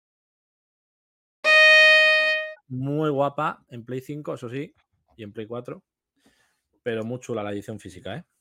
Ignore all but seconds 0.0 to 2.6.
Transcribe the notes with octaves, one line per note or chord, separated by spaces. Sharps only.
D#5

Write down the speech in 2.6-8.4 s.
Muy guapa en Play 5, eso sí, y en Play 4. Pero muy chula la edición física, ¿eh?